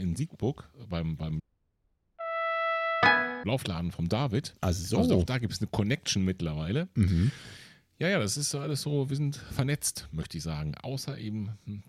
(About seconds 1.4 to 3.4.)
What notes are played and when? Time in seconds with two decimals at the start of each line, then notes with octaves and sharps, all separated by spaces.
2.20 E5
3.03 B3 G#5